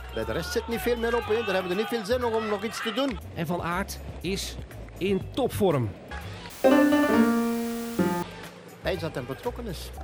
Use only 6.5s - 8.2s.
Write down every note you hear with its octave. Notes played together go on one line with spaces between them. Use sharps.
C4
D4
D4
D4
A3
A#3
F3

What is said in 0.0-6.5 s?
Bij de rest zit niet veel meer op. Hè. Daar hebben we niet veel zin om nog iets te doen. En Van Aert is in topvorm.